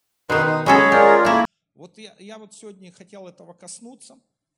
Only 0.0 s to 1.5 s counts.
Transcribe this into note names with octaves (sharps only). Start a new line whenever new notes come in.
B2 D#3 D#4 B4 C6
D#4
F#3 G#3 C#4 G#4 A4 C#5 B5
F4 G4 A#4 D5
A3 A#3 E4 B5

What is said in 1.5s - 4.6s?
Вот я, я вот сегодня хотел этого коснуться–